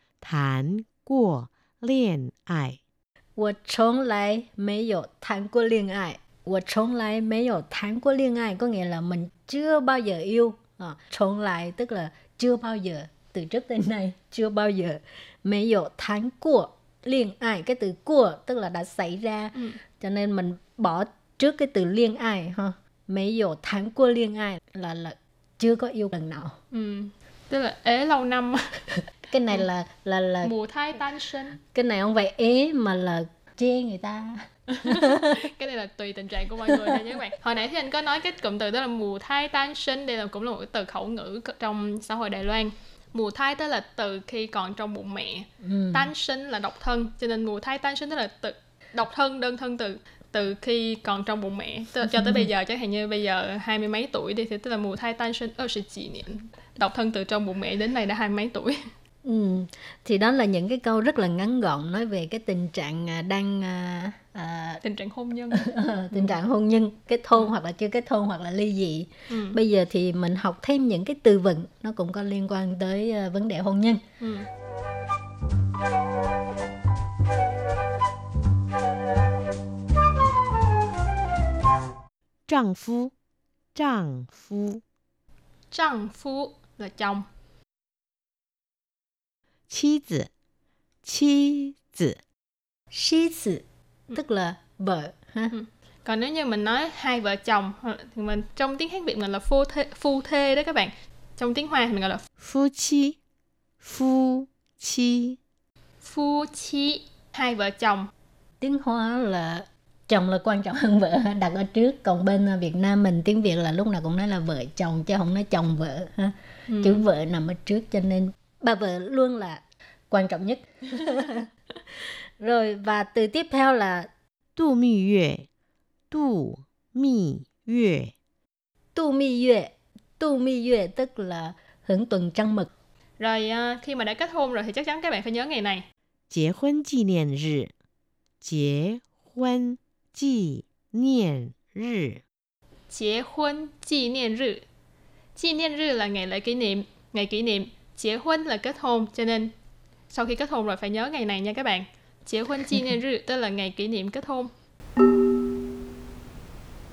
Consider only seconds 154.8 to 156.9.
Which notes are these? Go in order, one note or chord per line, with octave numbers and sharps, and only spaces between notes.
B3 G4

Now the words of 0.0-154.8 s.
谈过恋爱。我从来没有谈过恋爱。我从来没有谈过恋爱 có nghĩa là mình chưa bao giờ yêu. À, 从来 tức là chưa bao giờ từ trước đến nay chưa bao giờ. 没有谈过恋爱 cái từ của tức là đã xảy ra. Ừ. Cho nên mình bỏ trước cái từ liên ai ha. mấy dụ tháng qua liên ai là là chưa có yêu lần nào. Ừ. tức là ế lâu năm. Cái này là là là mùa thai tan sinh. Cái này không phải ế mà là chê người ta. Cái này là tùy tình trạng của mọi người thôi nha các bạn. Hồi nãy thì anh có nói cái cụm từ đó là mùa thai tan sinh. Đây là cũng là một cái từ khẩu ngữ trong xã hội đài loan. Mùa thai tức là từ khi còn trong bụng mẹ. Ừ. tan sinh là độc thân cho nên mùa thai tan sinh tức là từ độc thân đơn thân từ từ khi còn trong bụng mẹ tức cho tới bây giờ chẳng hạn như bây giờ hai mươi mấy tuổi đi thì tức là mùa thai tan sinh ở chỉ niệm độc thân từ trong bụng mẹ đến nay đã hai mấy tuổi Ừ. Thì đó là những cái câu rất là ngắn gọn nói về cái tình trạng à, đang à, à, tình trạng hôn nhân tình trạng hôn nhân kết hôn hoặc là chưa kết hôn hoặc là ly dị. ừ. Bây giờ thì mình học thêm những cái từ vựng nó cũng có liên quan tới à, vấn đề hôn nhân. Ừ. 丈夫，丈夫，丈夫 là chồng 妻子，妻子，Sĩ tử tức là vợ ha còn nếu như mình nói hai vợ chồng thì mình trong tiếng hán việt mình là phu thê phu thê đó các bạn trong tiếng hoa thì mình gọi là phu chi phu chi phu chi hai vợ chồng tiếng hoa là chồng là quan trọng hơn vợ đặt ở trước. Còn bên à, Việt Nam mình tiếng Việt là lúc nào cũng nói là vợ chồng chứ không nói chồng vợ ha. Ừ. chữ vợ nằm ở trước cho nên bà vợ luôn là quan trọng nhất. Rồi và từ tiếp theo là tu mi yue. Tu mi yue. Tu mi yue. Tu mi yue tức là hưởng tuần trăng mật rồi à, khi mà đã kết hôn rồi thì chắc chắn các bạn phải nhớ ngày này. Kết hôn 纪念日 Kết hôn kỷ niệm日 kỷ niệm日là ngày lễ kỷ niệm ngày kỷ niệm kết hôn là kết hôn cho nên sau khi kết hôn rồi phải nhớ ngày này nha các bạn kết hôn kỷ niệm日 tức là ngày kỷ niệm kết hôn